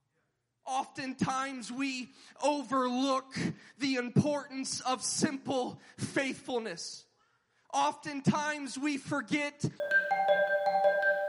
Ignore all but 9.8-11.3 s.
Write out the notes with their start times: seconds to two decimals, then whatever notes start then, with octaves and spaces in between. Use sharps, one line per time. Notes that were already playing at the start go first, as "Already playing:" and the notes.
Already playing: D5
9.91 G6
10.11 G5
10.28 D5
10.47 G6
10.66 G5
10.84 D5
11.02 G6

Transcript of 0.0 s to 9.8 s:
Oftentimes we overlook the importance of simple faithfulness. Oftentimes we forget